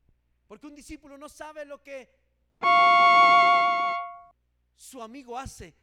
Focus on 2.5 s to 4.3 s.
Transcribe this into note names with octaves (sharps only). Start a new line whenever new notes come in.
F5 C#6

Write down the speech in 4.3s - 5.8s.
su amigo hace.